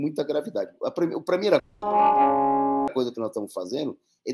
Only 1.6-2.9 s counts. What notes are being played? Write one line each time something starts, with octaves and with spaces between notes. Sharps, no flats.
G#3
F#3
D4
G#3
C#3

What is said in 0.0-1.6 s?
muita gravidade. A, prim a primeira